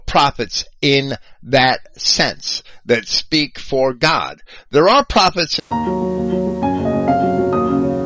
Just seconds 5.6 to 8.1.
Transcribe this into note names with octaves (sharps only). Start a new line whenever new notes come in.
D#2 A#5
F#3
F#3
D#2
F#3
F#3
F#2 G#5
F#1
D#5
F#2
C3 F5
F#3
F#3
D#2 D#6
C#3
C#3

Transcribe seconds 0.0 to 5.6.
prophets in that sense that speak for God. There are prophets